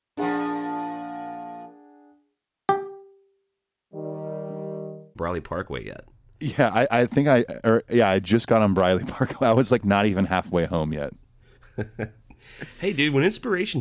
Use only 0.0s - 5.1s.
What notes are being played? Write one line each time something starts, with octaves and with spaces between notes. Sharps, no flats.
A#2 F3 D4 G#4 F#5
G4
D#3 G3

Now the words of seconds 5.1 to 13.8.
Briley Parkway yet." yeah, I, I think I, or yeah, I just got on Briley Parkway. I was like not even halfway home yet. Hey, dude, when inspiration